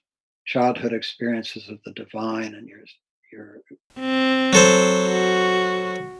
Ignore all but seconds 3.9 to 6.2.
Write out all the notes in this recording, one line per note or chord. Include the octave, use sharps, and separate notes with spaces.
C4
F#3 A4 C5
F#4